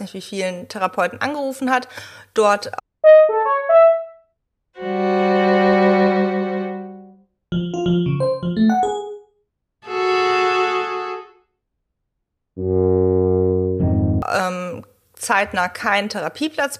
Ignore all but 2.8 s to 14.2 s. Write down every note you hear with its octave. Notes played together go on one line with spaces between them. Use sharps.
D#5
A4
C#5
E5
G3 F#4 C5
F3
F4
F3
C#3
C5
F3
A3
F#5
G#4
F#4 G#4 A4
F#2
F2 G#2 D#3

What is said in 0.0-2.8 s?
nicht wie vielen Therapeuten angerufen hat, dort